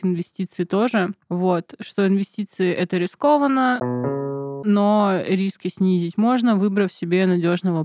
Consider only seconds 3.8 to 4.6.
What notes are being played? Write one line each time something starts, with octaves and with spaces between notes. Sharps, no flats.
B2
C#3